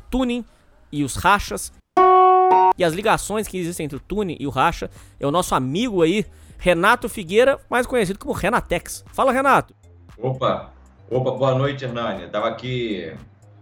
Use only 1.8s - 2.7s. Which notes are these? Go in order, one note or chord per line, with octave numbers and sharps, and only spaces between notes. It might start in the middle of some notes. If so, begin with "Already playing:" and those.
F#4
A#5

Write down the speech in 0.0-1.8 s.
tuning e os rachas